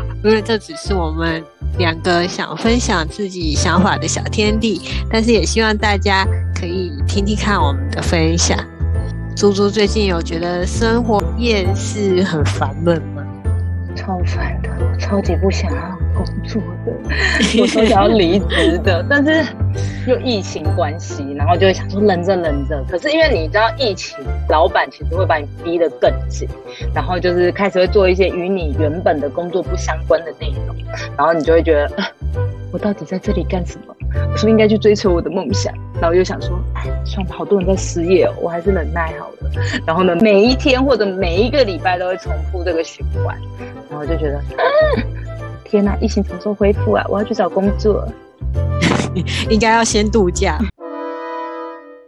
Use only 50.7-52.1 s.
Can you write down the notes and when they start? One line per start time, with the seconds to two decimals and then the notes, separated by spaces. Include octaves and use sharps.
50.80 D4 E4 B4 D#5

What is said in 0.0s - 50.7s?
因为这只是我们两个想分享自己想法的小天地，但是也希望大家可以听听看我们的分享。猪猪最近有觉得生活厌世很烦闷吗？超烦的，我超级不想要工作的，我说想要离职的，但是又疫情关系，然后就会想说忍着忍着。可是因为你知道疫情，老板其实会把你逼得更紧，然后就是开始会做一些与你原本的工作不相关的内容，然后你就会觉得，我到底在这里干什么？我是不是应该去追求我的梦想？然后又想说，哎，算了，好多人在失业哦，我还是忍耐好了。然后呢，每一天或者每一个礼拜都会重复这个循环，然后就觉得，天哪，疫情什么时候恢复啊？我要去找工作。应该要先度假。